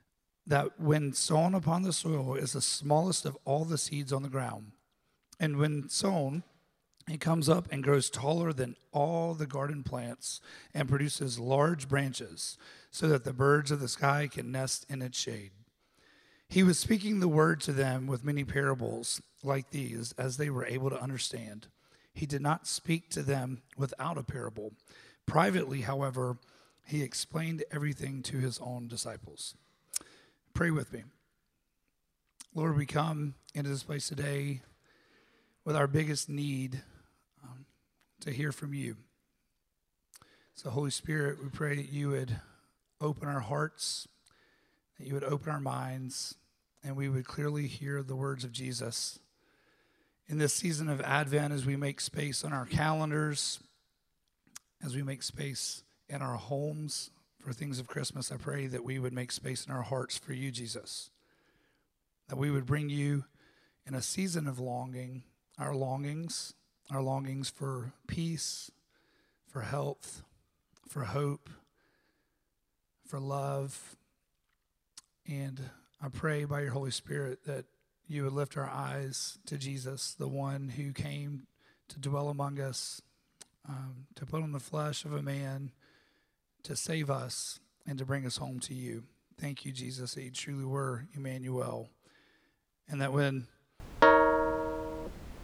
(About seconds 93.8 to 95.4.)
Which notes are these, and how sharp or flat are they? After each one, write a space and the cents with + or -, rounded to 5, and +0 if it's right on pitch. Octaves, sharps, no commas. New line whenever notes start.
D#4 +30 A#4 +0 C#5 +0